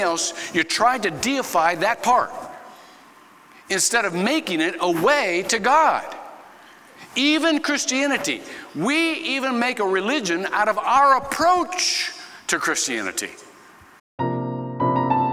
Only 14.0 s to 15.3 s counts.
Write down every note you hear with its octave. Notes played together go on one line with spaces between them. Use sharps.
C3 F3 A#3 D4 A#5
C3 F3 A#3 D4 B5
A#5
A5